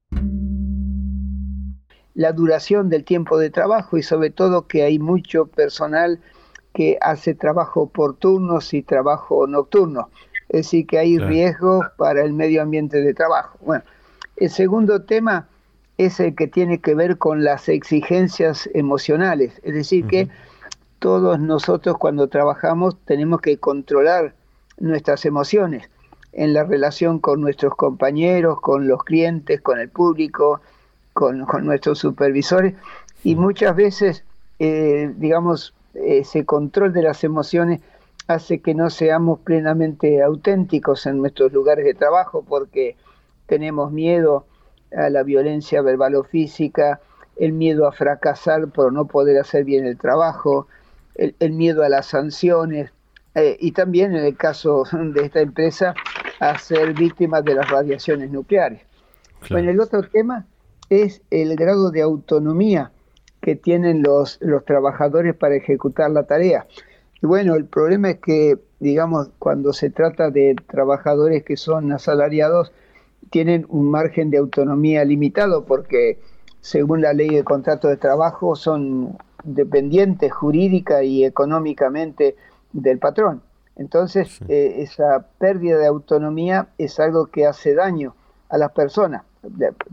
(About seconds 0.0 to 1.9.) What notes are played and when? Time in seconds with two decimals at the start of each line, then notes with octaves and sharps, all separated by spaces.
0.12 C#2 G3